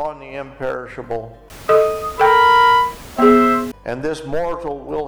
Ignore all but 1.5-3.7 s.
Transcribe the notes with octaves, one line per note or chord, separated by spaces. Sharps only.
A4 D#5 D#6
A4 A#4 G5 B5
B3 G#4 C5 E5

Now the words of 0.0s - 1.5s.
on the imperishable,